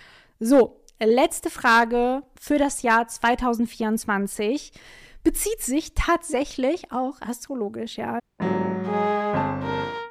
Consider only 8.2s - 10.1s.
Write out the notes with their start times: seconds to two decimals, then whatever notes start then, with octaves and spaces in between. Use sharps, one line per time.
8.40 G1 G#2 F#3
8.88 G#3 G#4
9.33 G1 C4 A5
9.63 A#1 A#4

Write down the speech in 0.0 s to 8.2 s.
So, letzte Frage für das Jahr 2024 bezieht sich tatsächlich auch astrologisch, ja.